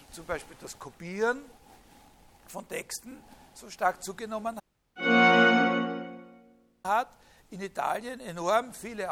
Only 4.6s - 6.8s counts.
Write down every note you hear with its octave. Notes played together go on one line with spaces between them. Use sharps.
F3 A#3 C#4 F#5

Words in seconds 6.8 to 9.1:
hat, in Italien enorm viele